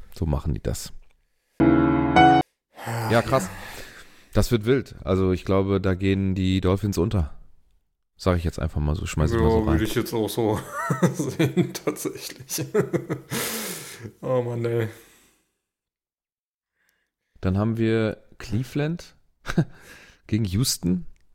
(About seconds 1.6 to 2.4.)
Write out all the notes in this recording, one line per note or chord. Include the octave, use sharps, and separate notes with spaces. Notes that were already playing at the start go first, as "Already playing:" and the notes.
Already playing: D#2 C#3 E3
C#3 E3 F#5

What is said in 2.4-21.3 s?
Ja, krass. Das wird wild. Also ich glaube, da gehen die Dolphins unter. Sag ich jetzt einfach mal so, schmeiß ich mal so Ja, würde rein. ich jetzt auch so sehen, tatsächlich. oh Mann, ey. Dann haben wir Cleveland gegen Houston.